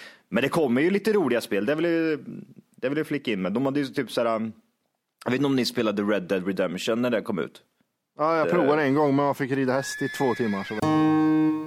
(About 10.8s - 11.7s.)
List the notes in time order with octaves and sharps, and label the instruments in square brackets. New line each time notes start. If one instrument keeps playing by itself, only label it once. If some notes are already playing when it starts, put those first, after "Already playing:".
[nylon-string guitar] D#3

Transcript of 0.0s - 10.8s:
Men det kommer ju lite roliga spel, det vill jag, det vill jag flicka in med. De hade ju typ sådär, jag vet inte om ni spelade Red Dead Redemption när det kom ut? Ja, jag provade en gång, men man fick rida häst i två timmar, så det